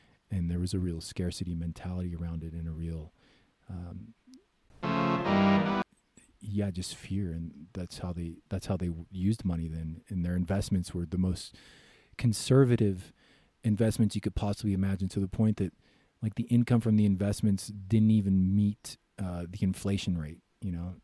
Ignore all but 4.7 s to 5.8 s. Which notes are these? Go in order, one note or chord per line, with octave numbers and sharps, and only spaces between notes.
C#3 F3 A3
G2 E3 G3 A#3 D#4
E3 G3 B3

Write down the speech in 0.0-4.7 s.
and there was a real scarcity mentality around it, and a real, um,